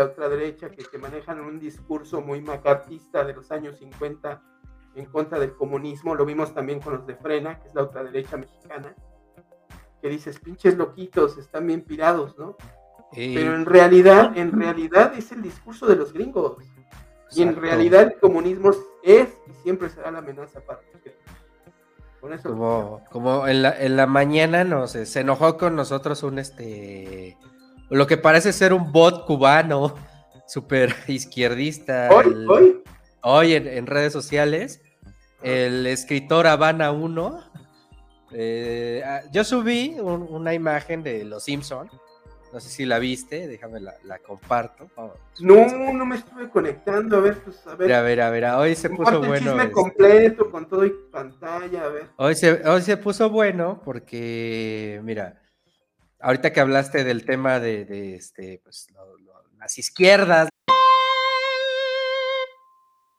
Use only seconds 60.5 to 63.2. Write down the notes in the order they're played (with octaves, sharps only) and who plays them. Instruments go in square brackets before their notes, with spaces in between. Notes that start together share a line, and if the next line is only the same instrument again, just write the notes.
[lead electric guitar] C5 [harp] C6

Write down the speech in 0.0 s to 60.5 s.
la ultraderecha que, que manejan un discurso muy macartista de los años 50 en contra del comunismo. Lo vimos también con los de Frena, que es la ultraderecha mexicana, que dices, pinches loquitos, están bien pirados, ¿no? Pero en realidad, en realidad es el discurso de los gringos. Y en realidad el comunismo es y siempre será la amenaza para los gringos. Como, como en, la, en la mañana nos, se enojó con nosotros un este lo que parece ser un bot cubano súper izquierdista. Hoy, hoy. Hoy en, redes sociales, el escritor Habana 1. Eh, ah, yo subí una imagen de Los Simpson no sé si la viste, déjame la, comparto. no, no me estuve conectando, a ver, pues a ver. A ver, a ver, hoy se puso bueno. Chisme este completo, con todo y pantalla, a ver. Hoy se, hoy se puso bueno porque, mira, ahorita que hablaste del tema de, este, pues, las izquierdas,